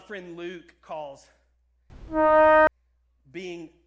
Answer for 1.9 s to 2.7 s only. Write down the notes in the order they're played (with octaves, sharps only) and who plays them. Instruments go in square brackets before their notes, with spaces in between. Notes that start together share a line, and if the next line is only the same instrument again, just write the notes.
[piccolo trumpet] D#4